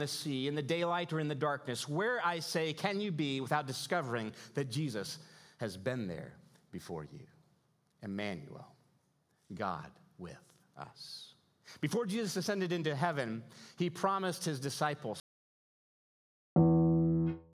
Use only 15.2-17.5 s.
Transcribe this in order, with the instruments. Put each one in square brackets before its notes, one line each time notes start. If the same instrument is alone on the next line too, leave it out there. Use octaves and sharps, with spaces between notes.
[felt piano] E2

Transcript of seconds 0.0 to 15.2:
the sea? In the daylight or in the darkness? Where, I say, can you be without discovering that Jesus has been there before you? Emmanuel. God with us. Before Jesus ascended into heaven, he promised his disciples